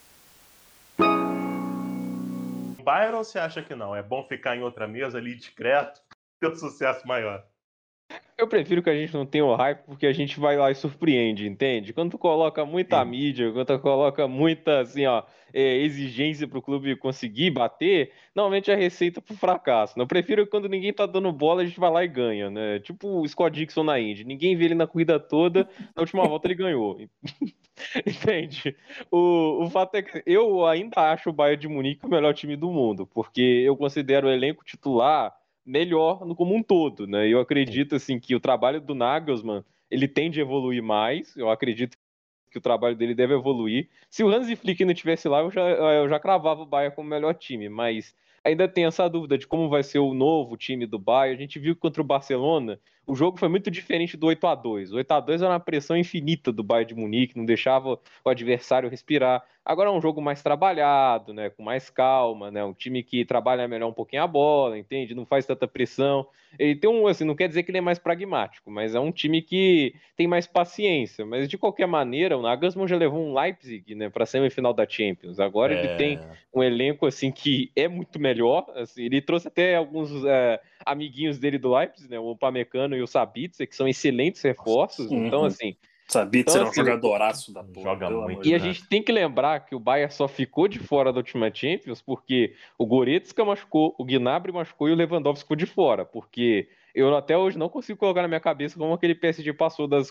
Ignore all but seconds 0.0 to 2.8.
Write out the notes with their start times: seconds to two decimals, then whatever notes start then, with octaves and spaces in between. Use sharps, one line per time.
0.99 B1 C#4 E4 G#4 D#6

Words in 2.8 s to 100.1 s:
o Bayern ou você acha que não? É bom ficar em outra mesa ali discreto, ter um sucesso maior? Eu prefiro que a gente não tenha o hype porque a gente vai lá e surpreende, entende? Quando tu coloca muita Sim. mídia, quando tu coloca muita assim, ó, é, exigência pro clube conseguir bater, normalmente é receita pro fracasso. Eu prefiro que quando ninguém tá dando bola, a gente vai lá e ganha, né? Tipo o Scott Dixon na Indy. Ninguém vê ele na corrida toda, na última volta ele ganhou. Entende? O, o fato é que eu ainda acho o Bayern de Munique o melhor time do mundo, porque eu considero o elenco titular melhor no como um todo, né? Eu acredito assim que o trabalho do Nagelsmann ele tende a evoluir mais. Eu acredito que o trabalho dele deve evoluir. Se o Hansi Flick não tivesse lá, eu já, eu já cravava o Bayern como melhor time, mas ainda tem essa dúvida de como vai ser o novo time do Bayern. A gente viu que contra o Barcelona, o jogo foi muito diferente do 8 a 2 O 8 a 2 era uma pressão infinita do Bayern de Munique, não deixava o adversário respirar. Agora é um jogo mais trabalhado, né, com mais calma, né, um time que trabalha melhor um pouquinho a bola, entende? Não faz tanta pressão. Ele tem um, assim, não quer dizer que ele é mais pragmático, mas é um time que tem mais paciência. Mas de qualquer maneira, o Nagelsmann já levou um Leipzig, né, para semifinal da Champions. Agora é... ele tem um elenco assim que é muito melhor. Assim, ele trouxe até alguns é, amiguinhos dele do Leipzig, né, o E o Sabitzer, que são excelentes reforços. Uhum. Então, assim, Sabitzer então, é um assim, jogadoraço da porra. Joga muito. E a gente tem que lembrar que o Bayern só ficou de fora da última Champions porque o Goretzka machucou, o Gnabry machucou e o Lewandowski ficou de fora. Porque eu até hoje não consigo colocar na minha cabeça como aquele PSG passou das